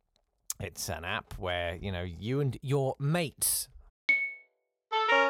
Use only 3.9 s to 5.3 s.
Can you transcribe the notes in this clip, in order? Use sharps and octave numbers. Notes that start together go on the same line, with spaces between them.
C#7
A4
C#4 A#4